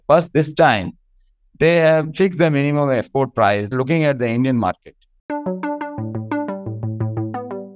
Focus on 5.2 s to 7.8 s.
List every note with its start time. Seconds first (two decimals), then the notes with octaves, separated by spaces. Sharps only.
5.30 D4
5.46 F#3
5.63 D4
5.81 D4
5.98 A2
6.15 A2
6.31 D4
6.48 G3
6.66 A2
6.83 A2
7.00 A2
7.17 A2
7.34 B3
7.51 G3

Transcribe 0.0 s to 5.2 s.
But this time, they have fixed the minimum export price looking at the Indian market.